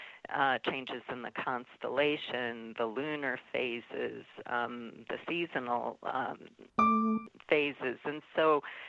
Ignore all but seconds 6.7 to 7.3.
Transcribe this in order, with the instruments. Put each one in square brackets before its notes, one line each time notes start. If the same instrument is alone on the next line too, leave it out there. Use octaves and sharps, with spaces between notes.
[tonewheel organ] A3 [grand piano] D6